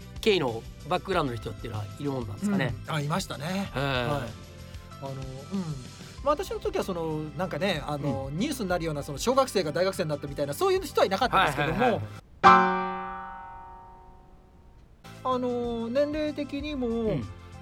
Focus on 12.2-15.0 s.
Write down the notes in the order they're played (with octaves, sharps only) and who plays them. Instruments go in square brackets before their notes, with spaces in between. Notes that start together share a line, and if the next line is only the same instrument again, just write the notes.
[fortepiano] F#3 G5 C6 D6 E6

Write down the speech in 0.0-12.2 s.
経緯のバックグラウンドの人っていうのはいるもんなんですかね。あいましたね。はい、あのうん。まあ、私の時はそのなんかねあの、うん、ニュースになるようなその小学生が大学生になったみたいなそういう人はいなかったんですけども、